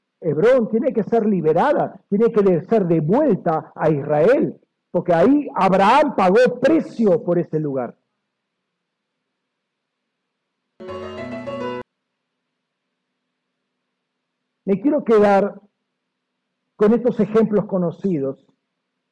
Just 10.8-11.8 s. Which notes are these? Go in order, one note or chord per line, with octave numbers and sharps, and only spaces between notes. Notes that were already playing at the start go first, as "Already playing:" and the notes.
Already playing: F#3 A3
F#2 C#5
A3 D#5
B2 E5
A3 E5
B2 C#5
F#3 B4